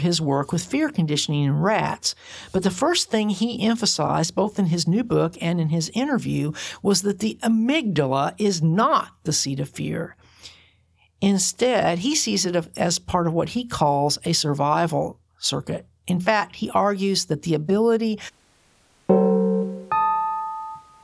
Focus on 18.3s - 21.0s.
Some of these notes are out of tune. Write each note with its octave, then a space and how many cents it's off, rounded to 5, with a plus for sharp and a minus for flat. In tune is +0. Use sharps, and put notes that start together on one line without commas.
F#3 +40 A4 +35 C5 +0
A5 +0 D#6 +0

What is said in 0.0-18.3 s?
his work with fear conditioning in rats, but the first thing he emphasized, both in his new book and in his interview, was that the amygdala is not the seat of fear. Instead, he sees it as part of what he calls a survival circuit. In fact, he argues that the ability